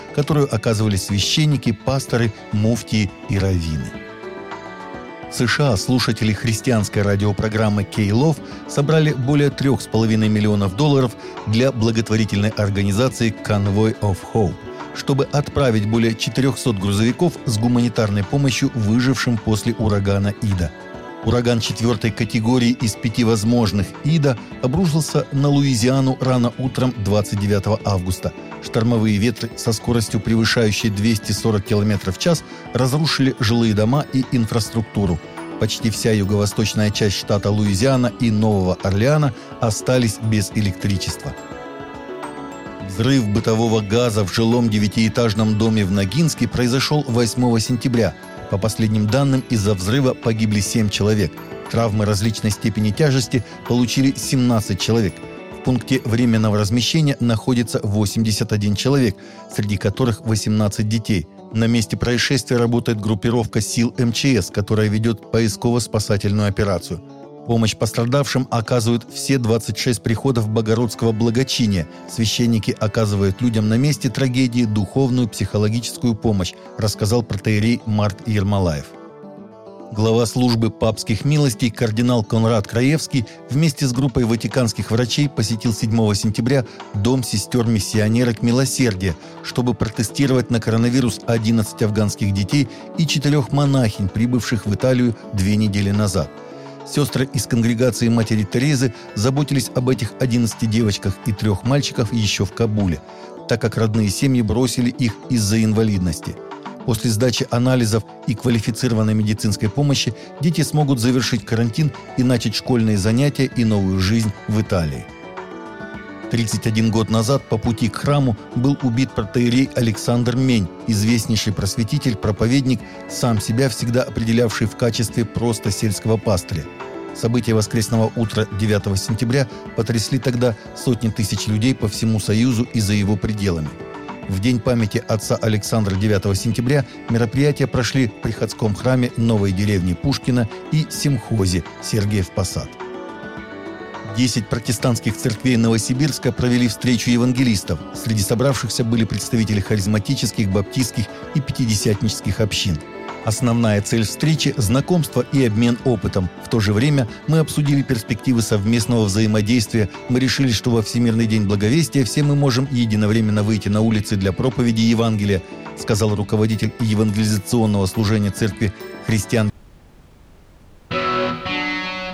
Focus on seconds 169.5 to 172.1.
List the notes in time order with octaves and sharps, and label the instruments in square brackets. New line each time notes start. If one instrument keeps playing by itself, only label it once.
[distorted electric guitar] B2 E3 [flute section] F#4 C#5 E6
[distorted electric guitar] F#3 [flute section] D4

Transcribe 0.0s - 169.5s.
которую оказывали священники, пасторы, муфтии и раввины. США слушатели христианской радиопрограммы «Кей-Лов» собрали более 3,5 миллионов долларов для благотворительной организации «Convoy of Hope», чтобы отправить более 400 грузовиков с гуманитарной помощью выжившим после урагана Ида– Ураган четвертой категории из пяти возможных Ида обрушился на Луизиану рано утром 29 августа. Штормовые ветры со скоростью превышающей 240 км в час разрушили жилые дома и инфраструктуру. Почти вся юго-восточная часть штата Луизиана и Нового Орлеана остались без электричества. Взрыв бытового газа в жилом девятиэтажном доме в Ногинске произошел 8 сентября– по последним данным, из-за взрыва погибли 7 человек. Травмы различной степени тяжести получили 17 человек. В пункте временного размещения находится 81 человек, среди которых 18 детей. На месте происшествия работает группировка сил МЧС, которая ведет поисково-спасательную операцию– Помощь пострадавшим оказывают все 26 приходов Богородского благочиния. Священники оказывают людям на месте трагедии духовную психологическую помощь, рассказал протеерей Март Ермолаев. Глава службы папских милостей кардинал Конрад Краевский вместе с группой ватиканских врачей посетил 7 сентября дом сестер-миссионерок Милосердия, чтобы протестировать на коронавирус 11 афганских детей и четырех монахинь, прибывших в Италию две недели назад– Сестры из конгрегации матери Терезы заботились об этих 11 девочках и трех мальчиках еще в Кабуле, так как родные семьи бросили их из-за инвалидности. После сдачи анализов и квалифицированной медицинской помощи дети смогут завершить карантин и начать школьные занятия и новую жизнь в Италии. 31 год назад по пути к храму был убит протеерей Александр Мень, известнейший просветитель, проповедник, сам себя всегда определявший в качестве просто сельского пастыря. События воскресного утра 9 сентября потрясли тогда сотни тысяч людей по всему Союзу и за его пределами. В день памяти отца Александра 9 сентября мероприятия прошли в приходском храме новой деревни Пушкина и Симхозе Сергиев Посад. Десять протестантских церквей Новосибирска провели встречу евангелистов. Среди собравшихся были представители харизматических, баптистских и пятидесятнических общин. Основная цель встречи– знакомство и обмен опытом. В то же время мы обсудили перспективы совместного взаимодействия. Мы решили, что во Всемирный день благовестия все мы можем единовременно выйти на улицы для проповеди Евангелия, сказал руководитель евангелизационного служения церкви христиан